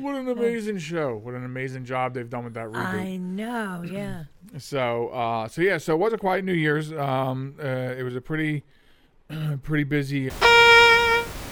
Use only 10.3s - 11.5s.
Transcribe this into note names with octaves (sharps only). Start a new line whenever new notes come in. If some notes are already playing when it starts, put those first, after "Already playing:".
A#4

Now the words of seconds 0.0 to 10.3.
What an amazing show! What an amazing job they've done with that reboot. I know. Yeah. So, uh, so yeah, so it was a quiet New Year's. Um, uh, it was a pretty, pretty busy